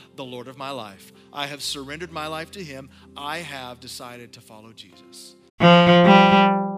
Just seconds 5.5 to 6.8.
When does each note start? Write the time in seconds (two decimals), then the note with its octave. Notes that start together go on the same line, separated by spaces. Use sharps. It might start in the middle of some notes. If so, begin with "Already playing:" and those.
5.61 F3
6.06 G3